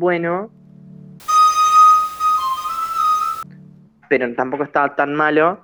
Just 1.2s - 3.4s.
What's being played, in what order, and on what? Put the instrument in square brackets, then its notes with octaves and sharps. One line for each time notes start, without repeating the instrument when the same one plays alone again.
[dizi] D#6
D#6
C6
D#6
E6
E6
E6
D#6
E6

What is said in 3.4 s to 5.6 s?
pero tampoco estaba tan malo